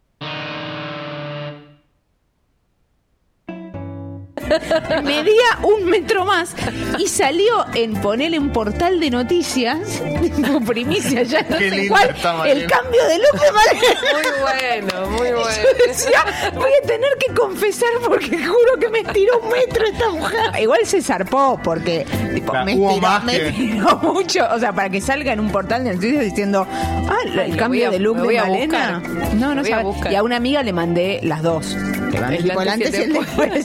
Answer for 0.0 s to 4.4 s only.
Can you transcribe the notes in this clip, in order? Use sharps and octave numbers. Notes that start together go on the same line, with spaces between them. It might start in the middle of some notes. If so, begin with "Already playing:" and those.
D3 D#4
F#3 E4
G2 E3 C#4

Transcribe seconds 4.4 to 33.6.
Medía un metro más y salió en ponerle un portal de noticias, tipo primicia ya, no Qué sé linda cuál, está el cambio de look de. Muy bueno, muy bueno. Yo decía, voy a tener que confesar porque juro que me estiró un metro esta mujer. Igual se zarpó porque tipo, Claro, me, hubo estiró, más me que- estiró mucho. O sea, para que salga en un portal de noticias diciendo, ah, el Ay, cambio a- de look lo de Malena. buscar. No, no voy a sabe. buscar. Y a una amiga le mandé las dos. El antes y el después.